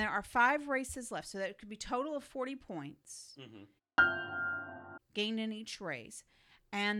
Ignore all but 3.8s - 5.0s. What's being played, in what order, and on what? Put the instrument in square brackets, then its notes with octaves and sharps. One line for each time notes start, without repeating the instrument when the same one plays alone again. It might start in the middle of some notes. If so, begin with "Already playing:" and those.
[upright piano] F6 G6